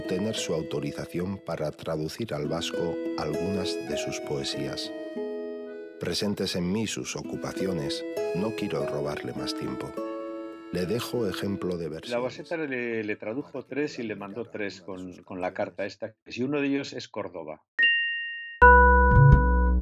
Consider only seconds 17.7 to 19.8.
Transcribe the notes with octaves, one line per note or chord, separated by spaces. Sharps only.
A#6 F7
C2 B4 B5 F#6
A2 C#3
B1 C4